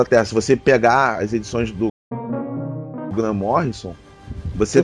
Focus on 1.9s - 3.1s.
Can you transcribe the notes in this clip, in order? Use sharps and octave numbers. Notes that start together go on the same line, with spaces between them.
B2 A#3 A#4
B2 C#4
D#3
B3 D#4